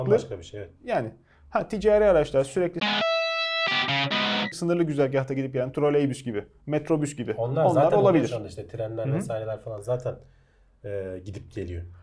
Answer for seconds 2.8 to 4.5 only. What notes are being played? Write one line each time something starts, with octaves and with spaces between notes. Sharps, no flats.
G#3 B3
E5
B3 G4
C#3
G#2 B3